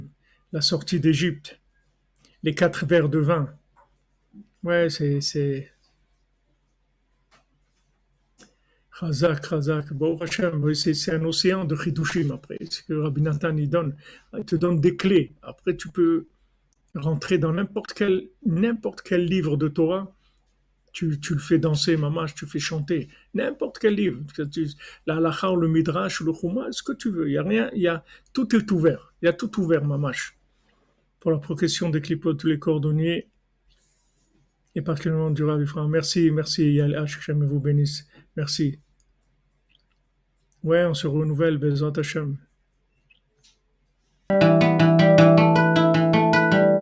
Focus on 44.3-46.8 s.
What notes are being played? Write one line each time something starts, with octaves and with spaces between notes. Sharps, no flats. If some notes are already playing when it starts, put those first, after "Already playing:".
Already playing: G3
E3
B3
E3
G3
E3
A3
B4
E4
E3
A3
B4
G3